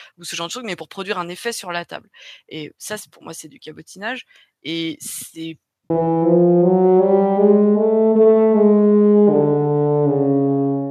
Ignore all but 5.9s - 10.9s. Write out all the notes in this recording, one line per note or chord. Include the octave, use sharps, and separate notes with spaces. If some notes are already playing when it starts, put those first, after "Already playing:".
Already playing: E3
F3
F#3
G3
G#3
A3
A3
G#3
D3
C#3